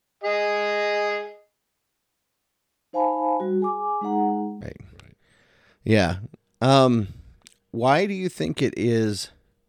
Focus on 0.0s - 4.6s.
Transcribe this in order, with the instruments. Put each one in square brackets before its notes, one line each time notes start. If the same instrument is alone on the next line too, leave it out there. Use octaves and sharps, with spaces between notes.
[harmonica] G#4 D#5
[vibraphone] D#4 C5 F5 G#5 A5 B5
G3 F#4
G#4 G#5 D6
G#3 D#4 G#4 F#5 A#5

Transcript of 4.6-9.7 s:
Right. Right. Yeah. Um, why do you think it is